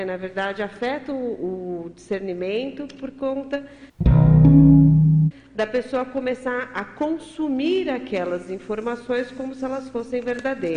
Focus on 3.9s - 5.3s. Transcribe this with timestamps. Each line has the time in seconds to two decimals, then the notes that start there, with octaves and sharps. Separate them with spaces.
4.00 F3
4.06 B1 D#3 F#3
4.45 C#4